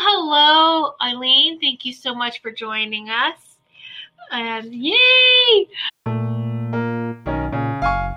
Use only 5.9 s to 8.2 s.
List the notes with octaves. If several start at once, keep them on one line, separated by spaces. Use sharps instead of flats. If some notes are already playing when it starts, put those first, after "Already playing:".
A#2 A3
A#3
B1 D#3 C#4 D#4
A#2 C#3
F#1 F5 G#5 C#6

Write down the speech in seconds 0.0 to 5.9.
hello, Eileen. Thank you so much for joining us and yay!